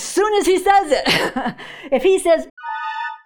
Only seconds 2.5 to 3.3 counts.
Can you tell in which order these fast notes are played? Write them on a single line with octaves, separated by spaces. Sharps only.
F#6 D#6 A#5 A6 A5